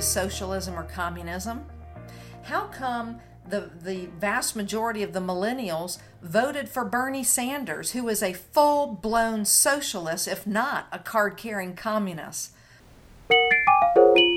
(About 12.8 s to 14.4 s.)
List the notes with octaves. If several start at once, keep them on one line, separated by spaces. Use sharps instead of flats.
A#4 F#5 C#7 F#7
A6 C7 D7
G5 G#5 D6 D#7
F5
F4 G#4 A#4 C5 C#5 F#5
F4 D#7 F#7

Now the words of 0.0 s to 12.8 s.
socialism or communism? How come the, the vast majority of the millennials voted for Bernie Sanders, who is a full blown socialist, if not a card carrying communist?